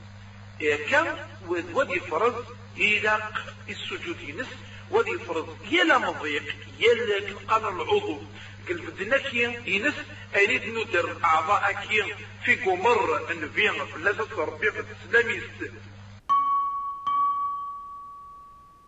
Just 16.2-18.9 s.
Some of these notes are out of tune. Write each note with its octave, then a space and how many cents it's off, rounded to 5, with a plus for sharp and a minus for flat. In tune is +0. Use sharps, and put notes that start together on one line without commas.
C#6 +20
C#6 +40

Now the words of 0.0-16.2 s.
كان ودي فرض إلاق السجود ينس ودي فرض يلا مضيق يلا قال العضو قلت كي ينس أريد ندر أعضاء كي في قمر النبي لا تصر بيع الإسلامي